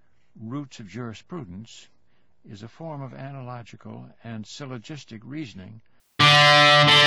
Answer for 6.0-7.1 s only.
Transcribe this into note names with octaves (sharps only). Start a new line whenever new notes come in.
D3
D3